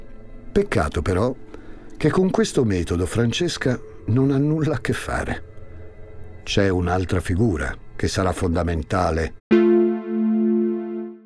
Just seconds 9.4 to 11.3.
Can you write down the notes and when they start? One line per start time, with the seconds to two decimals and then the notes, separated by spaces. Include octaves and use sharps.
9.51 A3 F4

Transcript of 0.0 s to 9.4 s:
Peccato però che con questo metodo Francesca non ha nulla a che fare. C'è un'altra figura che sarà fondamentale